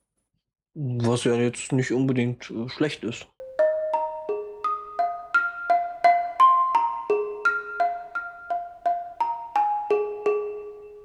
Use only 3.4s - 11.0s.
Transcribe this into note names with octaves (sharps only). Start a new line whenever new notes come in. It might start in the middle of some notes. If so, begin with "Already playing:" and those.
Already playing: C5
D#5
A#5
G#4
D#6
F5
F6
F5
F5
C6
A#5
G#4
F6
F5
F6
F5
F5
A#5
G#5
G#4
G#4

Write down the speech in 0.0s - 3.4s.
Was ja jetzt nicht unbedingt äh, schlecht ist.